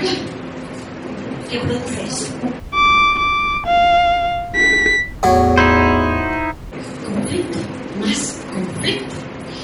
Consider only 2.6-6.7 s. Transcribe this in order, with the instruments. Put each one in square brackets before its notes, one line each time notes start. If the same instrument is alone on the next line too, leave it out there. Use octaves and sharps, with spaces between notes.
[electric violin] D6
D6
F5
B6
[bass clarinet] E2 [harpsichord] A2 F#3
[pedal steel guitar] D#4 E4 C5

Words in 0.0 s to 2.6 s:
¿Qué produce eso?